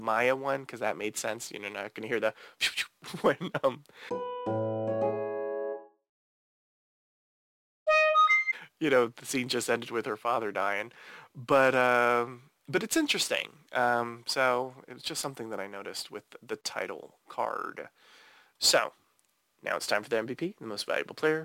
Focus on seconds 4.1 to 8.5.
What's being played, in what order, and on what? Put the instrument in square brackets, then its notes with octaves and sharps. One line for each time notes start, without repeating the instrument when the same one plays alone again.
[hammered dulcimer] B4
A2
C#5
G#4
[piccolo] D#5
D#6
C7